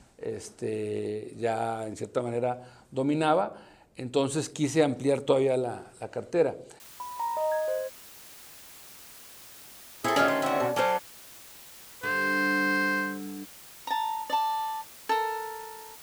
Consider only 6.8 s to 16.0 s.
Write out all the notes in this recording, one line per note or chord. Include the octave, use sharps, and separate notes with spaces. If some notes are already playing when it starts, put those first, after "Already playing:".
B5
A#5
D#5
G#6
C5
C4 E4 G#4 A4 C#5 E5
D2 D#3 C#4 F4 C5 D5
A3 C6
D3 C4 F#4 E5
B2
F#3 C#4 D4 A4 C5 G#5 D6
G2 D3 C5
A5 A#5
D5 A5
A4 A#4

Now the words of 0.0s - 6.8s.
este, ya en cierta manera dominaba, entonces quise ampliar todavía la, la cartera.